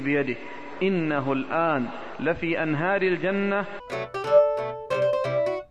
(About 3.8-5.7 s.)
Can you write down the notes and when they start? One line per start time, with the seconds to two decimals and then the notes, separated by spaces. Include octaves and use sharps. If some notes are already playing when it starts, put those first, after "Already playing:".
Already playing: B4
3.90 C3 F#3 A3
4.14 G4
4.24 D3 G3 A4
4.57 B2 A3
4.90 C3 E3 G3 C5
5.02 C5
5.13 C5
5.24 C3 G3 E4
5.46 F#4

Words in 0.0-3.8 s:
بيده إنه الآن لفي أنهار الجنة